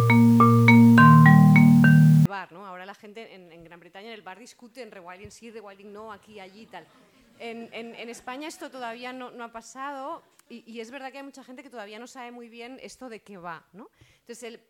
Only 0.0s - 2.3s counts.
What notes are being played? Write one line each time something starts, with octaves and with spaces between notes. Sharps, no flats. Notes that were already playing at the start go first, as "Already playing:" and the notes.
Already playing: A#2
A#3
A#2
A#3
D#3 C6
G3
A#3
D#3